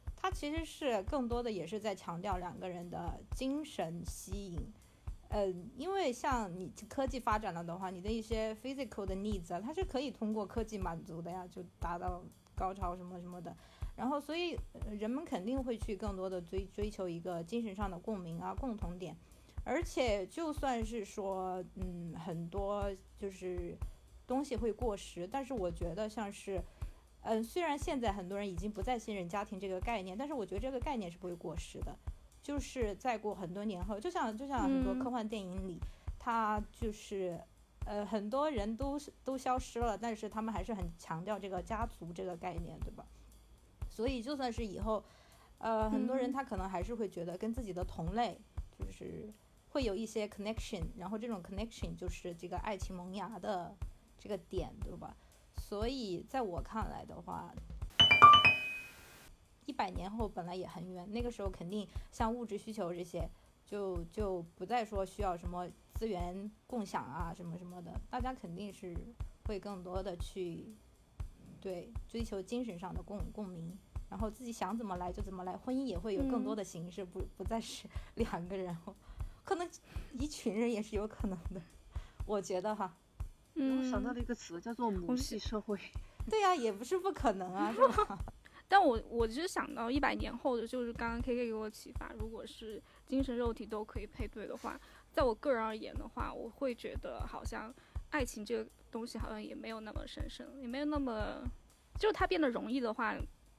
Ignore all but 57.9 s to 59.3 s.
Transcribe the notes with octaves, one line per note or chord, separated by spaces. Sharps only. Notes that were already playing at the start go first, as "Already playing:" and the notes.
F#7
D7
D6
F#7
D#7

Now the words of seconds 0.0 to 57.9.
它其实是更多的也是在强调两个人的精神吸引。嗯，因为像你科技发展了的话，你的一些 physical 的 needs 啊，它是可以通过科技满足的呀，就达到 高潮什么什么的。然后，所以人们肯定会去更多的追追求一个精神上的共鸣啊，共同点。而且，就算是说，嗯，很多就是东西会过时，但是我觉得像是，嗯，虽然现在很多人已经不再信任家庭这个概念，但是我觉得这个概念是不会过时的。就是再过很多年后，就像就像很多科幻电影里，它就是呃很多人都都消失了，但是他们还是很强调这个家族这个概念，对吧？所以就算是以后，呃很多人他可能还是会觉得跟自己的同类就是 会有一些 connection，然后这种 connection 就是这个爱情萌芽的 这个点，对吧？所以在我看来的话，